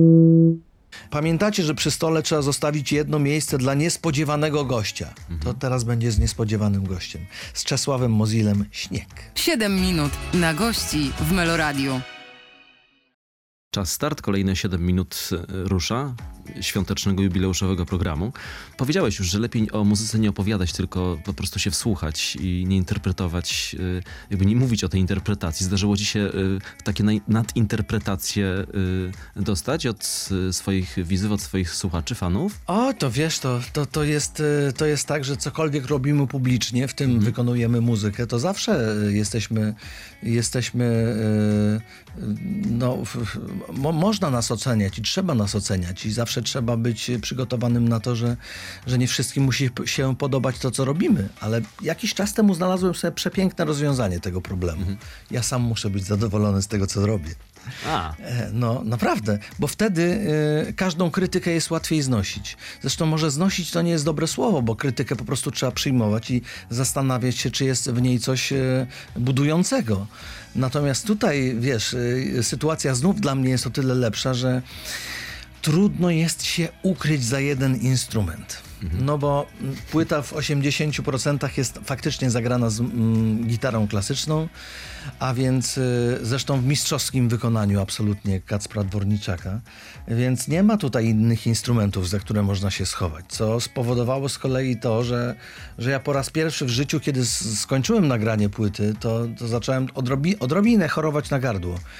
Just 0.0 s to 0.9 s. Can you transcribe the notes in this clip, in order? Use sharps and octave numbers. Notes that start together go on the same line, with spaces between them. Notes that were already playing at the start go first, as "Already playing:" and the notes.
Already playing: E3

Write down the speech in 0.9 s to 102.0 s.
Pamiętacie, że przy stole trzeba zostawić jedno miejsce dla niespodziewanego gościa. To teraz będzie z niespodziewanym gościem. Z Czesławem Mozilem Śnieg. 7 minut na gości w Meloradiu. Czas start, kolejne 7 minut e, rusza świątecznego jubileuszowego programu. Powiedziałeś już, że lepiej o muzyce nie opowiadać, tylko po prostu się wsłuchać i nie interpretować, e, jakby nie mówić o tej interpretacji. Zdarzyło ci się e, takie nadinterpretacje e, dostać od swoich widzów, od swoich słuchaczy, fanów? O, to wiesz, to, to, to, jest, to jest tak, że cokolwiek robimy publicznie, w tym wykonujemy muzykę, to zawsze jesteśmy, jesteśmy no, można nas oceniać i trzeba nas oceniać i zawsze trzeba być przygotowanym na to, że, że nie wszystkim musi się podobać to, co robimy, ale jakiś czas temu znalazłem sobie przepiękne rozwiązanie tego problemu. Ja sam muszę być zadowolony z tego, co robię. A, E, No, naprawdę, bo wtedy e, każdą krytykę jest łatwiej znosić. Zresztą może znosić to nie jest dobre słowo, bo krytykę po prostu trzeba przyjmować i zastanawiać się, czy jest w niej coś e, budującego. Natomiast tutaj, wiesz, e, sytuacja znów dla mnie jest o tyle lepsza, że trudno jest się ukryć za jeden instrument. No bo płyta w 80% jest faktycznie zagrana z mm, gitarą klasyczną, a więc y, zresztą w mistrzowskim wykonaniu absolutnie Kacpra Dworniczaka, więc nie ma tutaj innych instrumentów, za które można się schować, co spowodowało z kolei to, że, że ja po raz pierwszy w życiu, kiedy skończyłem nagranie płyty, to, to zacząłem odrobi, odrobinę chorować na gardło.